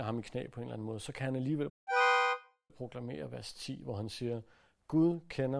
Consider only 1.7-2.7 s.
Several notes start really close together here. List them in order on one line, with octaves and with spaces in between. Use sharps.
G5 B4 D#6 C6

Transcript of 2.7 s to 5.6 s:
proklamere vers 10, hvor han siger, Gud kender